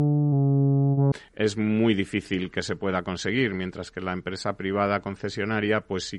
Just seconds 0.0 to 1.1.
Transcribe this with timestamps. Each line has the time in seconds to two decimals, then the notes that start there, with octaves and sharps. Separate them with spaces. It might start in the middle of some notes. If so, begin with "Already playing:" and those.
Already playing: D3
0.32 C#3
0.97 C#3